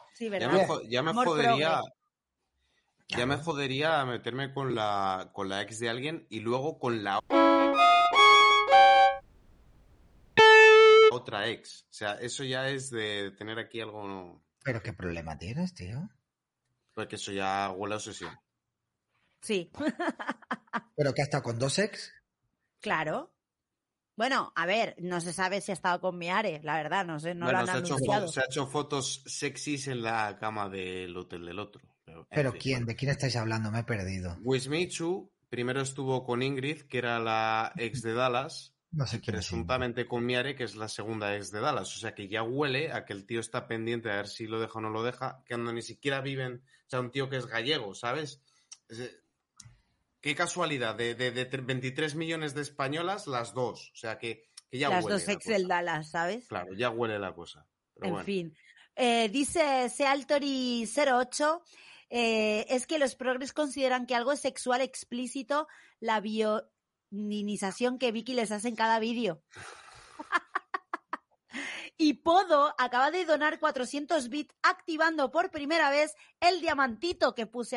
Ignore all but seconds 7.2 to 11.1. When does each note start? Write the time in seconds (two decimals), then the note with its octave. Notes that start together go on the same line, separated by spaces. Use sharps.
7.31 C#4 E4
7.75 F5 D#6
8.13 G#4 C#6
8.68 C#5 G5
10.39 A4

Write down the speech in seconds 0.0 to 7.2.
Sí, Ya ¿verdad? me, ya me jodería. Ya me jodería meterme con la, con la ex de alguien y luego con la